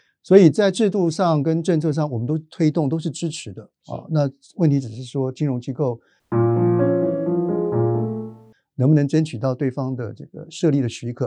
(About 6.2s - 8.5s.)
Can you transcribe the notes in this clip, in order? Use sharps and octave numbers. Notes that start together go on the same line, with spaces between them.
A#2
F3
C#4
E3
F3
G#3
A#2
A3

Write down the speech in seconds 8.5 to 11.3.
能不能争取到对方的这个设立的许可？